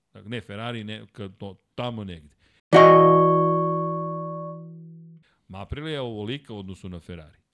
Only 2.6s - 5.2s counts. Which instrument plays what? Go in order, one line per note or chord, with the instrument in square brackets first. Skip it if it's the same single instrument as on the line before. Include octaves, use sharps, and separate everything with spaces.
[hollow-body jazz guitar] E3 F#4 D#5 [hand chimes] D5 C#6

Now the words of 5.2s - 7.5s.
Ma Aprilija je ovolika u odnosu na Ferrari.